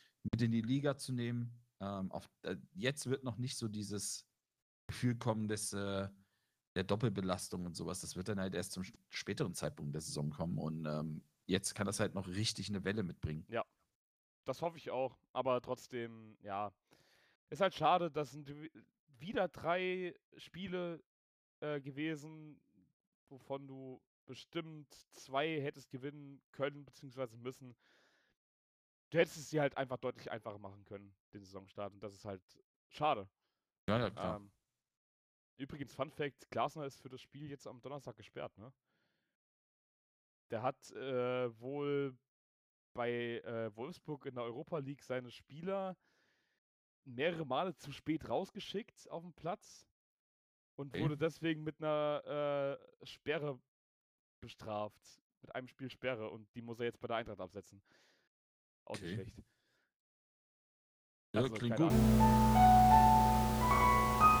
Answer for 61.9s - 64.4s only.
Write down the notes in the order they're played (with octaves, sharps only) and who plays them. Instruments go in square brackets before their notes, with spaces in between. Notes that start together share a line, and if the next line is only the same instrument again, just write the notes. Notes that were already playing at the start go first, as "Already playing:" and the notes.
Already playing: [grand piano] B1 B2 A3
A5
F#5
A5
B5
C#6
B5
D#6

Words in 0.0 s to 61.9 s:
mit in die Liga zu nehmen. Ähm, auf, äh, jetzt wird noch nicht so dieses Gefühl kommen des, äh, der Doppelbelastung und sowas. Das wird dann halt erst zum späteren Zeitpunkt der Saison kommen. Und ähm, jetzt kann das halt noch richtig eine Welle mitbringen. Das hoffe ich auch, aber trotzdem, ja. Ist halt schade, das sind wi- wieder drei Spiele äh, gewesen, wovon du bestimmt zwei hättest gewinnen können, beziehungsweise müssen. Du hättest es dir halt einfach deutlich einfacher machen können, den Saisonstart. Und das ist halt schade. Ja, ja, klar. Ähm, übrigens, Fun Fact: Glasner ist für das Spiel jetzt am Donnerstag gesperrt, ne? Der hat äh, wohl bei äh, Wolfsburg in der Europa League seine Spieler mehrere Male zu spät rausgeschickt auf den Platz und wurde deswegen mit einer äh, Sperre bestraft. Mit einem Spiel Sperre und die muss er jetzt bei der Eintracht absetzen. Auch nicht Okay. schlecht. ja, Also, klingt keine gut.